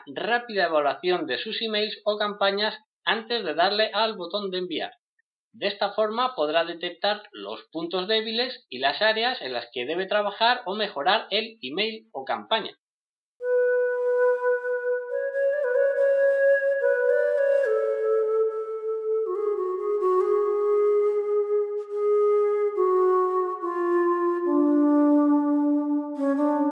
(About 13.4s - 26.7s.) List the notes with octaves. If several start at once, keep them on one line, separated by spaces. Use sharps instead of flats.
B4
C#5
C#5
D5
B4
C#5
C#5
B4
D5
C#5
A4
A4
F#4
G#4
F#4
G#4
F#4
G#4
G#4
F#4
F4
D4
C#4
D4